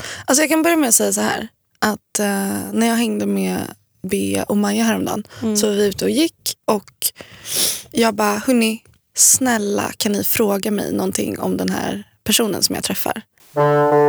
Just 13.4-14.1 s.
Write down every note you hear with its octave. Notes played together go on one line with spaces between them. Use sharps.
D3
D3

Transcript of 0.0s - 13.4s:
Alltså jag kan börja med att säga så här. Att eh, när jag hängde med Bea och Maja häromdagen så var vi ute och gick Och jag bara, hörni, snälla kan ni fråga mig någonting om den här personen som jag träffar?